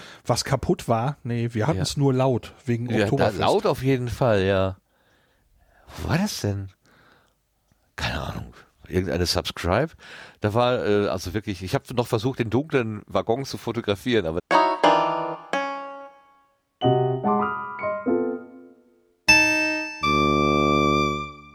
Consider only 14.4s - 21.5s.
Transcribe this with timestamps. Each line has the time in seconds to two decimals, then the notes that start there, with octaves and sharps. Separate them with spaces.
14.51 D#4 E4 F#4 C#5
14.84 D#3 E3 D4 F4
15.53 C#4
16.81 C3 F#4 D#5 F#5 F#7
17.24 G#3 F#5 A5 C6 D6
17.39 B5 D6 D#6 F6
17.79 D#5 C6 C#7
18.06 B3 C4 F4 A4
19.29 D#4 A5
20.04 D2 D6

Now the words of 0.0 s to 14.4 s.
was kaputt war, nee, wir hatten Ja. es nur laut, wegen Ja, Oktoberfest. laut auf jeden Fall, ja. Wo war das denn? Keine Ahnung. Irgendeine Subscribe. Da war äh, also wirklich, ich habe noch versucht, den dunklen Waggon zu fotografieren, aber